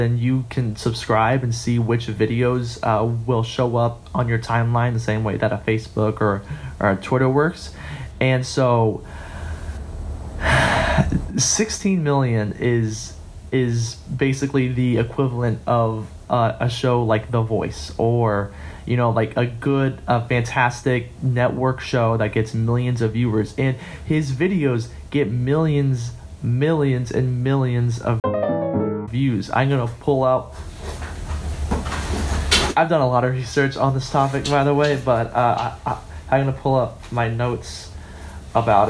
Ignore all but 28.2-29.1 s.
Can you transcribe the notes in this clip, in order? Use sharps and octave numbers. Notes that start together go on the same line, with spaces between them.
G#2 C5
D#5
D5
E3
C#5
G#2
A4